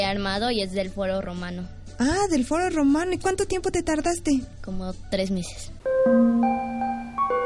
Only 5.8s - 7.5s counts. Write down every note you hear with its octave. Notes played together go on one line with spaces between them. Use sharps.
C5
A#3
G5
G5
C#6
B4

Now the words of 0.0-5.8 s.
armado y es del foro romano. Ah, del foro romano. ¿Y cuánto tiempo te tardaste? Como tres meses.